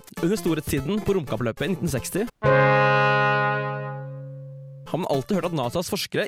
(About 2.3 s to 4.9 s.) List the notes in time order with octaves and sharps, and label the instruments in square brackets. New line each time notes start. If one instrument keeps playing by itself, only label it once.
[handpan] C#3 C5 C#5 [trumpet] G#3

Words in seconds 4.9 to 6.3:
har man alltid hørt at NASAs forskere